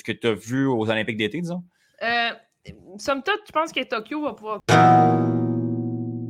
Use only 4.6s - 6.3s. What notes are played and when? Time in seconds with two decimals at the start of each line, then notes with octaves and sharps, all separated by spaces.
4.69 A#2 E3 F#3 B3 D#4 E4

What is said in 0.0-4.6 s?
que tu as vu aux Olympiques d'été, disons? Euh, somme toute, je pense que Tokyo va pouvoir